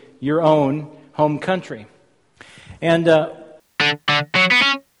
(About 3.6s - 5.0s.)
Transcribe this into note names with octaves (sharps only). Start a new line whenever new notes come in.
D3
D3
F#3
B3
C#4